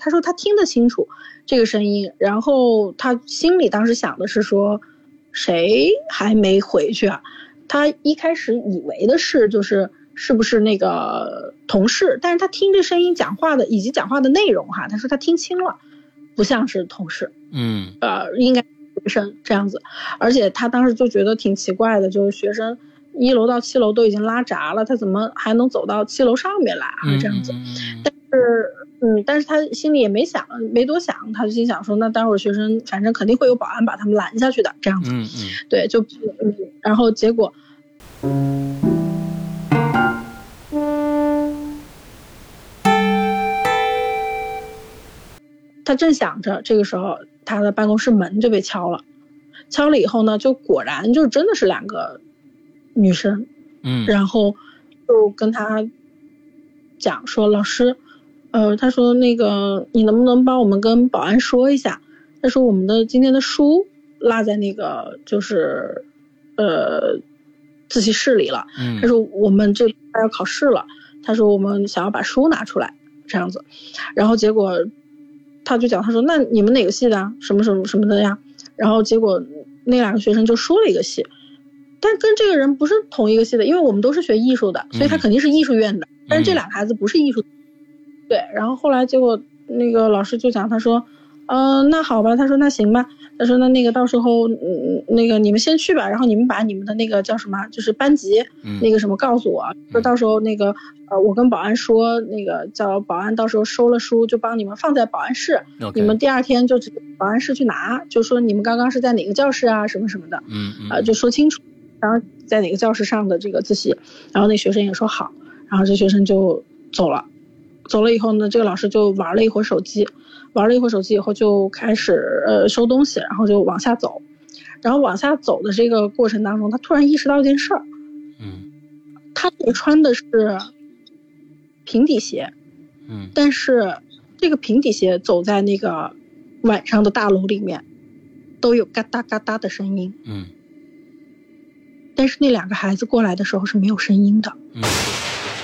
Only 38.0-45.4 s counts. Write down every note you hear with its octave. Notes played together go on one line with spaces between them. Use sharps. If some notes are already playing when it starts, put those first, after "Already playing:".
C#3
E3 G3
D3 A#3
A#2 G5 F6
D4
G3 A4 G5
A4 B4